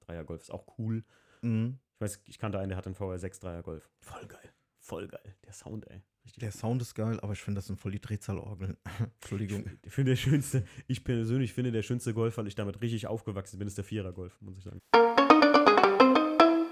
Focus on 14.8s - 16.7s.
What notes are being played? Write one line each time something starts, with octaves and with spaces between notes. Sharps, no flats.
A#3 A#4
C#4 C#5
D#4 D#5
D4 D5
D4 D5
G#3 G#4
F#4
G3 G4
C4 C5
D#4 D#5
E4 E5